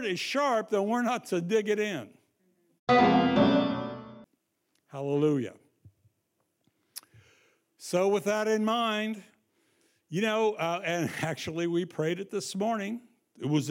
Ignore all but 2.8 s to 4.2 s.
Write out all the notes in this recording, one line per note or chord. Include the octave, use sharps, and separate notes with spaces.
B3
F2 C3 F3 G#3 A#3
B2 F#3 A3 C#4 D4